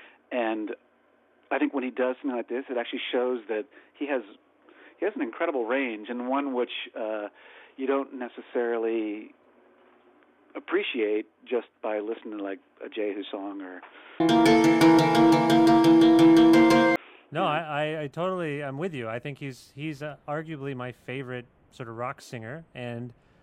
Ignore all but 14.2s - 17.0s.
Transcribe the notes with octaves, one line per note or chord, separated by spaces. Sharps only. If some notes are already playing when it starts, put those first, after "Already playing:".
Already playing: E3 F4
A#3
A#3 A4
E3
E3 A#4
E3
A#3
E3
A#3
A#3
E3
A#3
E3
A#3
A#3 C5
A#3 C5